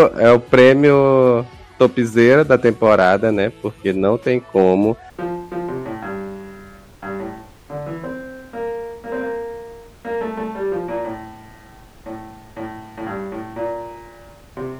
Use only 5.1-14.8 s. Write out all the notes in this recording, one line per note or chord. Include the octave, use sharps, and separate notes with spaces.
F3
F3
C3
A2
G2
G2
A2
D3
E3
C4
A#3
A#3
C4
A#3
A#3
A3
A3
G3
F3
A#2
A2
A2
A2
A2
G2
A2
A#2
C3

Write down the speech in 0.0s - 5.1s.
É o prêmio topzera da temporada, né? Porque não tem como.